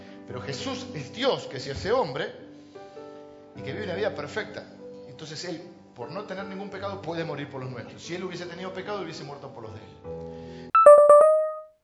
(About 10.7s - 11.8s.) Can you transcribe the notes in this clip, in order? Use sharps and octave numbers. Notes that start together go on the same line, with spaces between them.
E6
D5
D5
D5
D#5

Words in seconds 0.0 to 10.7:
pero Jesús es Dios que se hace hombre y que vive una vida perfecta. Entonces Él por no tener ningún pecado, puede morir por los nuestros. Si él hubiese tenido pecado, hubiese muerto por los de él.